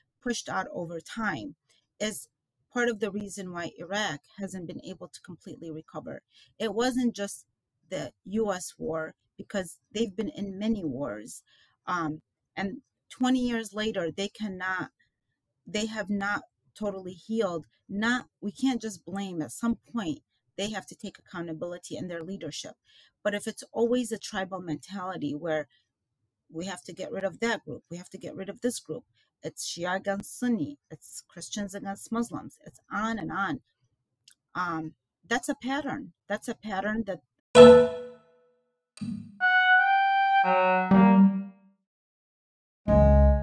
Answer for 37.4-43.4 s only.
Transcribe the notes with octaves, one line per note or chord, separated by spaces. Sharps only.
B4 E5 A5
F#5
G5
F#3
G3 A#3
C#2 G#3